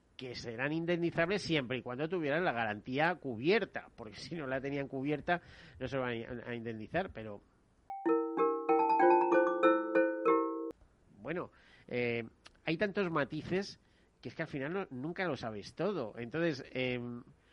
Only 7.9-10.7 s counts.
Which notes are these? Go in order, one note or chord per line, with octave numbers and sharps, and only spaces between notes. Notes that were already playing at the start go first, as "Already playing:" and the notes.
Already playing: G5
E4 A#4
D4 G4 A#4
E4 A#4 G5
A5
A5
D4 F4 C5 G5
A5
A#5
E4 A4 C5 D6
D6
E4 A4 C5 E6
E4 A4 C5
E4 G4 A#4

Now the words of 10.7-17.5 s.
bueno, eh, hay tantos matices que es que al final nunca lo sabes todo. Entonces, em,